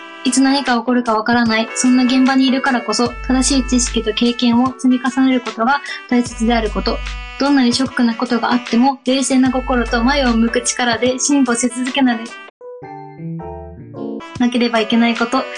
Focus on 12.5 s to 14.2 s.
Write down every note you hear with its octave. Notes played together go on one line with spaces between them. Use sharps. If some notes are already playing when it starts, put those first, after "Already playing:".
B4
D3 G4 G5 A5 C7
E3
D#2 F3 A4 E5 G5 A#5
A#2 D3
A3 C#4 F4 A#4 C5 C#5